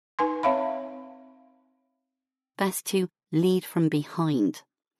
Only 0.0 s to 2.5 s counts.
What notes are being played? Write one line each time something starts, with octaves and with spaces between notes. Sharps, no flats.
D#4 B4 G#5 C6
C4 C#5 E5 F5 B5